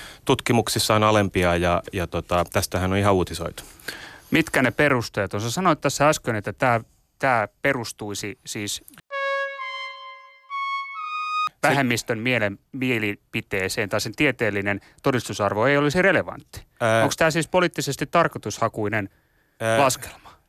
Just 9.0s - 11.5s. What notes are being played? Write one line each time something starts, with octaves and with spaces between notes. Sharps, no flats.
C#5
C6
C#6
D#6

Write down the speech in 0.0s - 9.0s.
tutkimuksissa on alempia ja, ja tota, tästähän on ihan uutisoitu. Mitkä ne perusteet on? Sä sanoit tässä äsken, että tämä tämä perustuisi siis